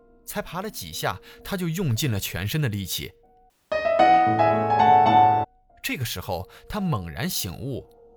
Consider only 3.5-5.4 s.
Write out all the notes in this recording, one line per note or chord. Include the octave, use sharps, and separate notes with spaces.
D#5
E5
E3 D#5 F#5
A2
E5 G#5
A3
G#5
A3 F#5 A5
A2 F#5 A5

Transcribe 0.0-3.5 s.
才爬了几下，他就用尽了全身的力气。